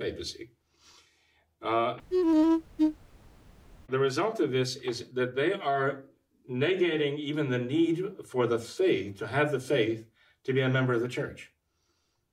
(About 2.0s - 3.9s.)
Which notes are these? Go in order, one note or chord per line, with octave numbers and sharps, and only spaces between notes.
F#4
E4
D#4
E4
D#4